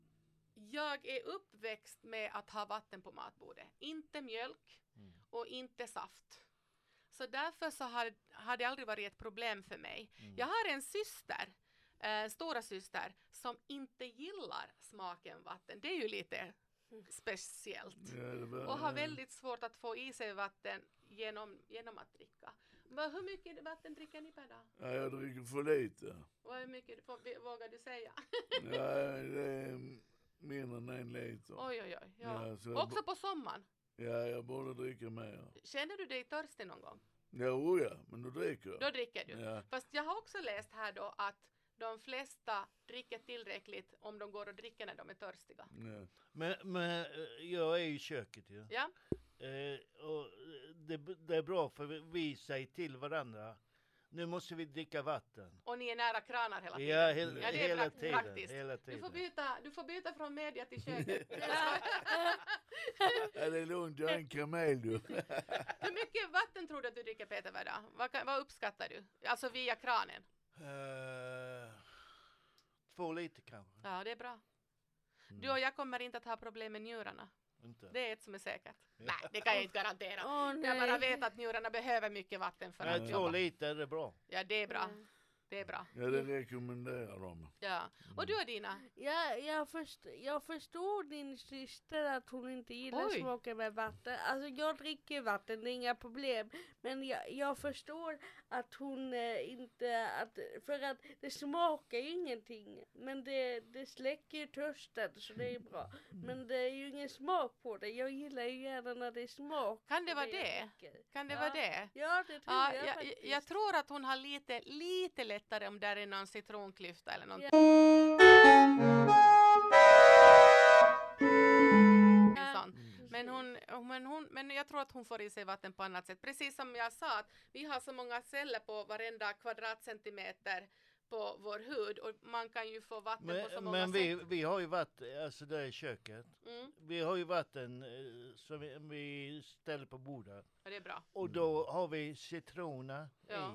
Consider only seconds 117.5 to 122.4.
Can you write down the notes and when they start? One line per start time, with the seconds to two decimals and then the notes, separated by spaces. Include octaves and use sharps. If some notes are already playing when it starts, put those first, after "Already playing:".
117.53 D#4
118.19 F#4 A4
118.44 C#4
118.77 C#3 A#3
119.07 G#4 G#5
119.72 B4 C#5 D#5 E5 G5
121.21 C#4 A4 B4
121.72 G#3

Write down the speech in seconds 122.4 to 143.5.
Ja, sånt. Men, hon, men, hon, men jag tror att hon får i sig vatten på annat sätt. Precis som jag sa, att vi har så många celler på varenda kvadratcentimeter på vår hud och man kan ju få vatten på så Men, många men vi, sätt. vi har ju vatten, alltså där i köket. Mm, Vi har ju vatten eh, som vi, vi ställer på bordet. och det är bra. Och då har vi citroner Ja.